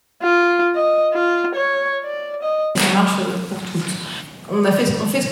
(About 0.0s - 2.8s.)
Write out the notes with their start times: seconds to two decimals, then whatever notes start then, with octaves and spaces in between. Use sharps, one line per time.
0.22 F4
0.75 D#5
1.14 F4
1.55 C#5
2.04 D5
2.42 D#5